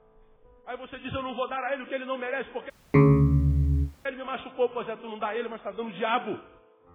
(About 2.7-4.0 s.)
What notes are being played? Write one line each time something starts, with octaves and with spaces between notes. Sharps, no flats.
D2 C#3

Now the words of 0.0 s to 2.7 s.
Aí você diz, eu não vou dar a ele o que ele não merece, porque